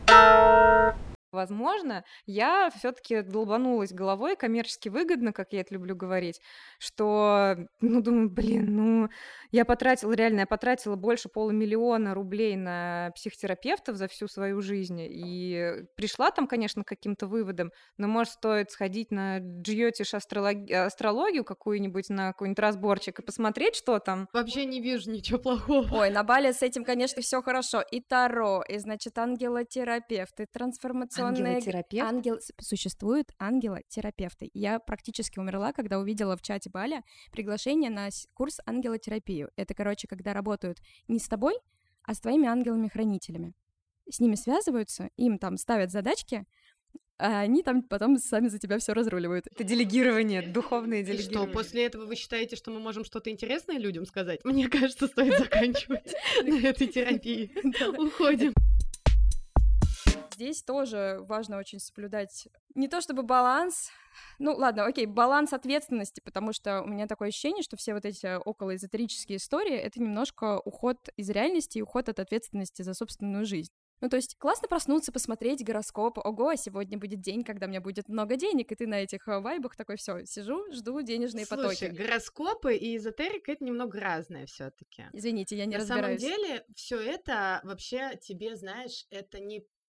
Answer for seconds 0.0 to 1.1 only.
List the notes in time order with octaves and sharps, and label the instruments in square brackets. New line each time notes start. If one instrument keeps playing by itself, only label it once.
[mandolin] A3 A#4